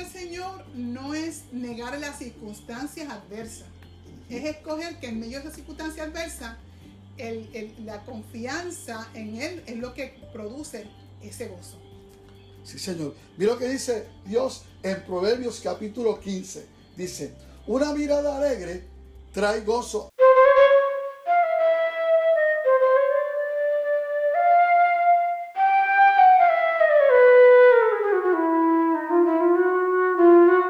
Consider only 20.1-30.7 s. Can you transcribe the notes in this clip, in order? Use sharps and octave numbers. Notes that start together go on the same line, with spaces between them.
C5
C5
C#5
C#5
F5
E5
E5
E5
D#5
C5
C5
C#5
D5
F5
G5
F#5
F5
E5
D#5
D5
C#5
B4
A#4
A4
G#4
G#4
F#4
F#4
E4
D#4
F4
E4
F4
F#4
F4
F#4